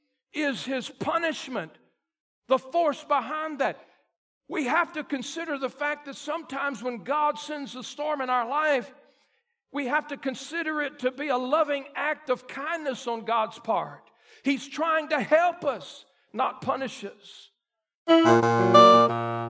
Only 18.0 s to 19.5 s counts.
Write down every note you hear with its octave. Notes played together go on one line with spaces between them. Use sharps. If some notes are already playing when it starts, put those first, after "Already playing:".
E4
A#2
A#2
F#3
A#3 D5
A#2
A#2